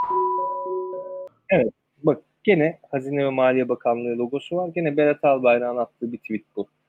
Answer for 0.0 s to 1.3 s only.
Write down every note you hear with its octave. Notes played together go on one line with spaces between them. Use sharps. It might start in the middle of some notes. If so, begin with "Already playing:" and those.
Already playing: B5
F#4
C#5
F#4
C#5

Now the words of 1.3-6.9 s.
Heh. bak gene Hazine ve Maliye Bakanlığı logosu var. Gene Berat Albayrak'ın attığı bir tweet bu.